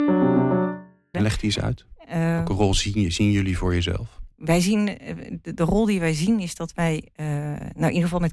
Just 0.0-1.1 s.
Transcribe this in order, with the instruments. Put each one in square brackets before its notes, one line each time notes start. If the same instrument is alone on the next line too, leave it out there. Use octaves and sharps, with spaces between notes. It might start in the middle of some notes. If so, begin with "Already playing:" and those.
Already playing: [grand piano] D4
F#3
C3
C3
F#3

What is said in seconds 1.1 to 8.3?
En leg die eens uit. Uh, Welke rol zien, zien jullie voor jezelf? Wij zien, de, de, rol die wij zien is dat wij, uh, nou in ieder geval met